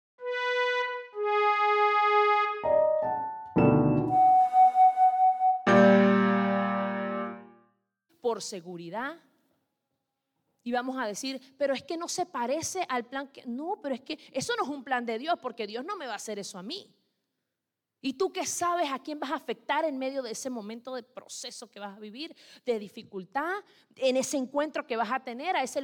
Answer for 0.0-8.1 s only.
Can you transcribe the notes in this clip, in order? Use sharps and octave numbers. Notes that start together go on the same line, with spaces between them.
B4
G#4
D5 D#5 A#5
F#5 A5
D2 B2 D#3 D4 F4 E7
F#5
A#2 G3 D5 G6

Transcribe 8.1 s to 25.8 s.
por seguridad. Y vamos a decir, pero es que no se parece al plan que... No, pero es que eso no es un plan de Dios porque Dios no me va a hacer eso a mí. ¿Y tú qué sabes a quién vas a afectar en medio de ese momento de proceso que vas a vivir, de dificultad, en ese encuentro que vas a tener, a ese